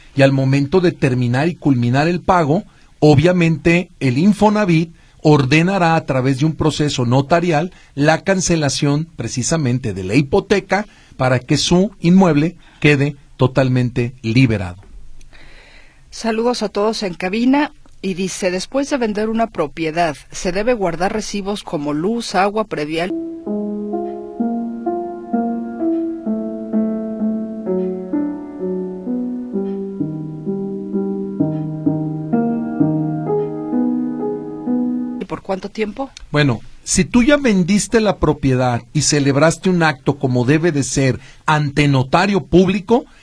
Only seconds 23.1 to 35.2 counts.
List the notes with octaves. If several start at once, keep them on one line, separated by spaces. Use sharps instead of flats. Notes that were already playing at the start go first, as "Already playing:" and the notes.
Already playing: E4
G#3
F4
A#3
F4
A#3
E4
A3
A3
A3
F#3
D4
F#3
B3
G3
D#3
G3
G3
D#3
D#3
A#3
D#3
G#4
B3
G#4
B3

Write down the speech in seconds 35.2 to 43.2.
y por cuánto tiempo? Bueno, si tú ya vendiste la propiedad y celebraste un acto como debe de ser ante notario público,